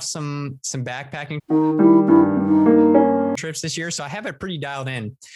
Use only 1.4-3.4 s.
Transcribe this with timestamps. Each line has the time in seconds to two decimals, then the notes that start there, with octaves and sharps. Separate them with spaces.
1.50 D#3 D#4
1.79 G3 E4
2.08 G2 E4
2.37 G2
2.46 D#4
2.66 A#3
2.95 C#4